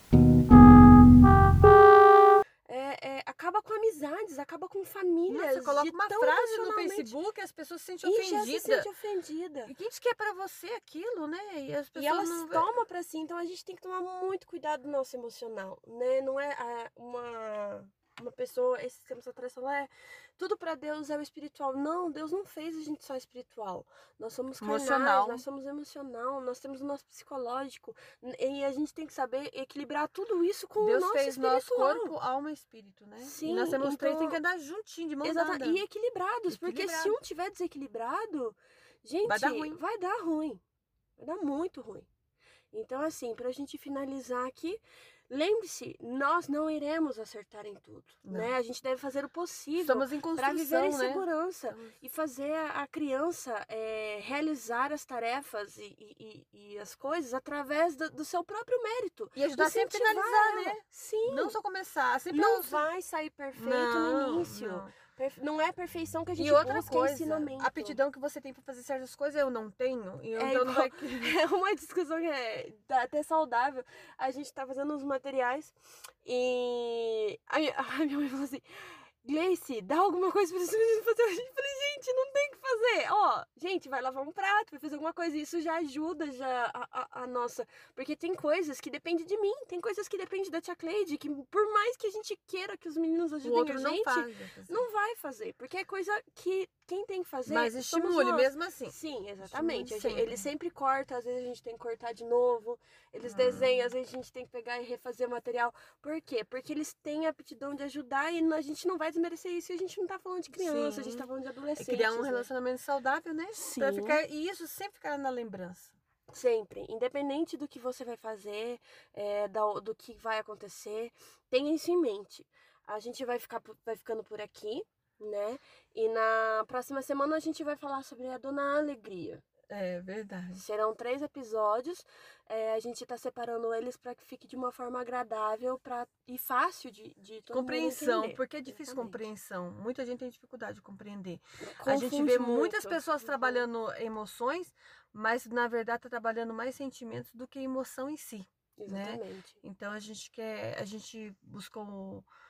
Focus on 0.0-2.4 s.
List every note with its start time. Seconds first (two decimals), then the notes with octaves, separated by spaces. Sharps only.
0.13 D#2 B2
0.51 F1 D#2 G#2 B3 G#4
1.24 G4
1.64 G4 G#4